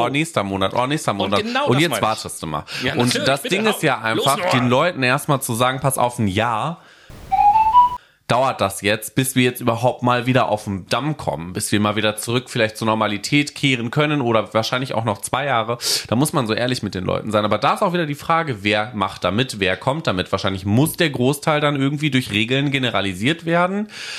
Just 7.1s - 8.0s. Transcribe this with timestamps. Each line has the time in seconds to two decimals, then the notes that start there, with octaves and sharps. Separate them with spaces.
7.31 G5
7.37 G#5
7.53 A5
7.73 B5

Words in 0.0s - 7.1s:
oh nächster Monat, oh nächster Monat. genau und das jetzt wartest du mal. Ja, und das Ding ist ja los einfach, nur. den Leuten erstmal zu sagen, pass auf ein Jahr,